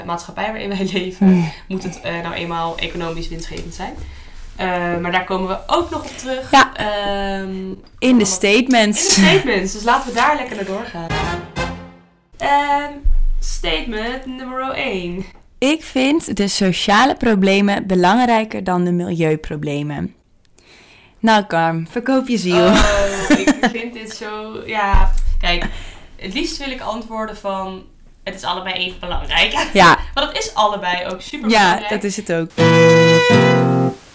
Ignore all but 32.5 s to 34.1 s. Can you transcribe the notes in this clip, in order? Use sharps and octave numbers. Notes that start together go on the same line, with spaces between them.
A#2 E3 B4
C3 F3 A#3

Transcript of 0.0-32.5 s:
maatschappij waarin wij leven, Hmm. moet het eh, nou eenmaal economisch winstgevend zijn. Eh, maar daar komen we ook nog op terug. Ja. Ehm, In de in de statements. statements. Dus laten we daar lekker naar doorgaan. Ehm, statement nummer 1. Ik vind de sociale problemen belangrijker dan de milieuproblemen. Nou, Carm, verkoop je ziel. Oh, ik vind dit zo... Ja, kijk. Het liefst wil ik antwoorden van... Het is allebei even belangrijk. Ja, Maar dat is allebei ook super ja, belangrijk. dat is het ook.